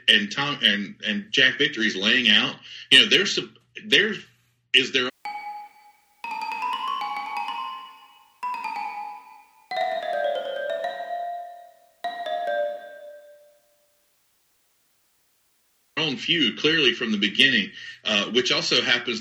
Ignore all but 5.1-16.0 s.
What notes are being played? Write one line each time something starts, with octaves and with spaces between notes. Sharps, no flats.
G#5
A#5
A5
A5
A#5
B5
C6
C#6
G#5
G#5
A5
A#5
C6
B5
A#5
A5
G#5
F#5
E5
F5
E5
D#5
D5
C#5
C5
C#5
D5
E5
F5
F5
D#5
D5